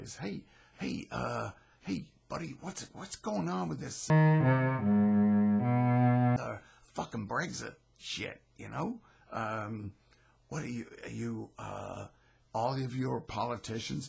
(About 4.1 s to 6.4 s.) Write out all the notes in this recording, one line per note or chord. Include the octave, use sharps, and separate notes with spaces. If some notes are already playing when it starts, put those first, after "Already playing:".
Already playing: D#3
C3
G#2
B2